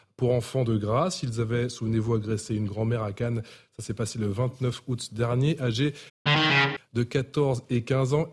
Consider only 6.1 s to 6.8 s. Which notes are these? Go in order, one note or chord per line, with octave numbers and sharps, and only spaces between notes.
D3
D#3
C#3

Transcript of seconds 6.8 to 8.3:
de 14 et 15 ans.